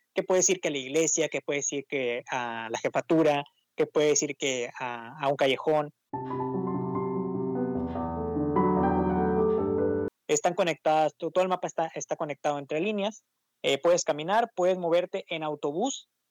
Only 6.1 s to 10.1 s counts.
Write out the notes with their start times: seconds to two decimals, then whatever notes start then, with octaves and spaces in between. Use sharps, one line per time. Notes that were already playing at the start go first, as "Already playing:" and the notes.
6.13 C3 A5
6.30 C3 B5
6.40 A5
6.54 F#3
6.67 C6
6.74 C3
6.95 C3 C6
7.15 F#3
7.35 C3
7.55 B3
7.75 E2
7.95 E2
8.16 A3
8.35 D3
8.56 F#3 B5
8.77 E2
8.83 G5
8.97 F#3
9.10 F#5
9.17 A3
9.36 A3 G4
9.58 G2 A4
9.78 G2 B4